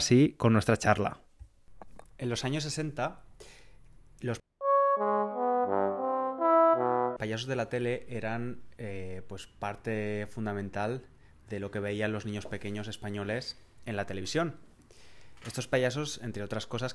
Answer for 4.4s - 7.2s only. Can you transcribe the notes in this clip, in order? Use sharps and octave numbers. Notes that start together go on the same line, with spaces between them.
C#5
G#3
B3
G2
C4
E4
B2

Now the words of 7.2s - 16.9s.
payasos de la tele eran eh, pues parte fundamental de lo que veían los niños pequeños españoles en la televisión. Estos payasos, entre otras cosas,